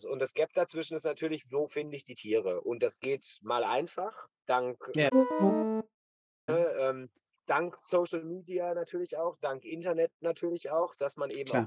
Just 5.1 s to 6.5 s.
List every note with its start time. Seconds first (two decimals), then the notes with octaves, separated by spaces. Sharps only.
5.12 C4 B4
5.30 D#4
5.39 G3
5.49 A3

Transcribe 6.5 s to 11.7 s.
ne, ähm, dank Social Media natürlich auch, dank Internet natürlich auch, dass man eben Klar.